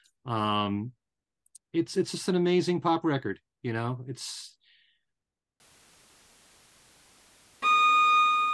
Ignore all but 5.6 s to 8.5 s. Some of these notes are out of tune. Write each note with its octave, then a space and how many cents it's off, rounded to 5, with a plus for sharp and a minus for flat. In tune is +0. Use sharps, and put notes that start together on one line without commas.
D#6 -20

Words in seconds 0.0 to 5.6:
Um, it's it's just an amazing pop record. You know, it's